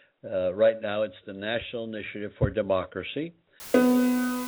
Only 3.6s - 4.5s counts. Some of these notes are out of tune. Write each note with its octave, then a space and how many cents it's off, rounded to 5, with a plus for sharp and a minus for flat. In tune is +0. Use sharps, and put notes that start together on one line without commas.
B3 +15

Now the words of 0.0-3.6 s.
Uh, right now, it's the National Initiative for Democracy,